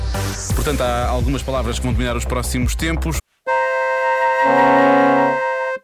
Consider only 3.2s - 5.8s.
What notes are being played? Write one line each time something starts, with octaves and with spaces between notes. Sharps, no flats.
C5 E5 A#5
C#3 B3 C#4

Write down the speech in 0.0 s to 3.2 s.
Portanto, há algumas palavras que vão dominar os próximos tempos.